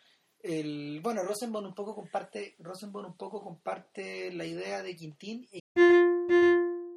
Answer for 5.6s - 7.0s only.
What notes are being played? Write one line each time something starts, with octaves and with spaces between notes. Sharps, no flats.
F4
F4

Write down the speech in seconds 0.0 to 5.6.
el, bueno, Rosenbaum un poco comparte, Rosenbaum un poco comparte la idea de Quintín e